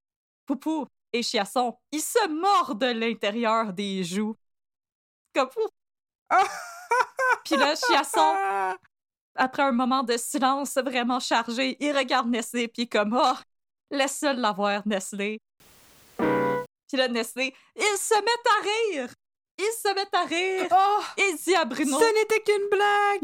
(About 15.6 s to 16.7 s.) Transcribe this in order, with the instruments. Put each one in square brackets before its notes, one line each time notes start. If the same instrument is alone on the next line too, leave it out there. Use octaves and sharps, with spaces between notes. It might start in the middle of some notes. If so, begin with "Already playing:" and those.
[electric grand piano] C#3 G3 [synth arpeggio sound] A#3 D#4 [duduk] B4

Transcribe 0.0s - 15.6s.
Poupou et Chiasson, ils se mordent l'intérieur des joues. Comme. Puis là, Chiasson, après un moment de silence vraiment chargé, il regarde Nestlé puis comme oh, laisse-le l'avoir Nestlé.